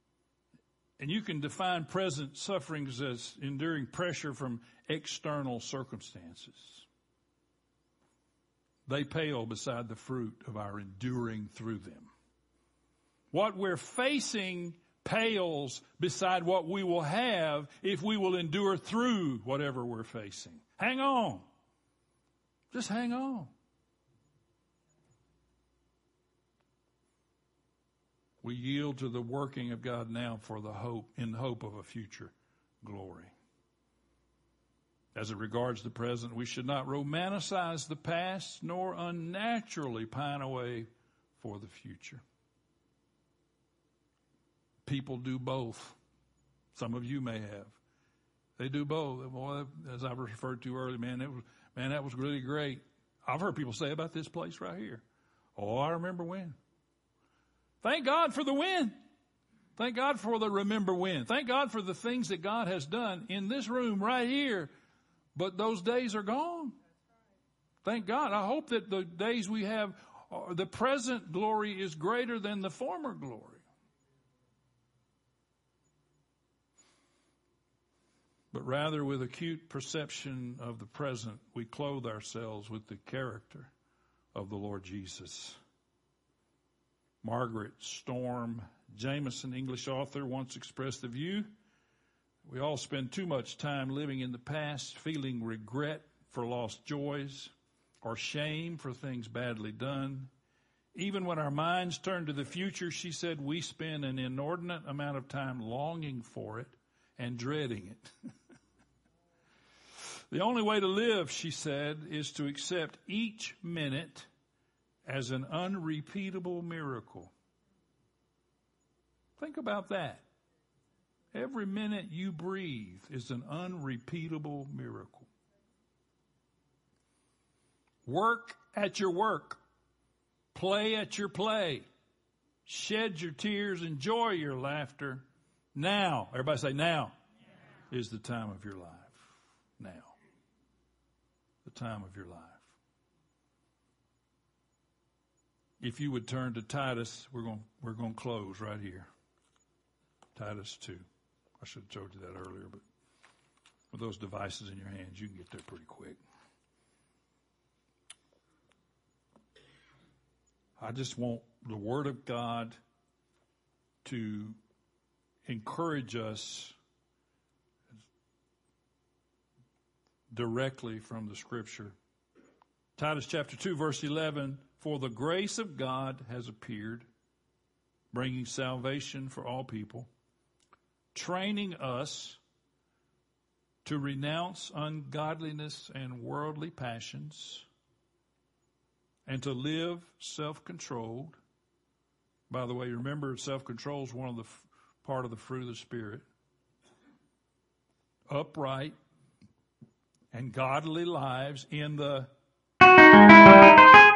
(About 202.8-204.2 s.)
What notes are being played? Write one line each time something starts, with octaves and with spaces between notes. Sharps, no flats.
F#4
D#4
G#3
E4
G3
D#4
C5
G#4